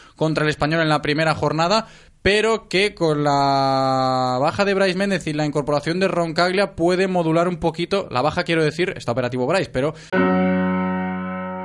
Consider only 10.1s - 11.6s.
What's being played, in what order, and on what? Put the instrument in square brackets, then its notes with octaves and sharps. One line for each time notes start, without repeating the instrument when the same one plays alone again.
[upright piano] F#2 F#3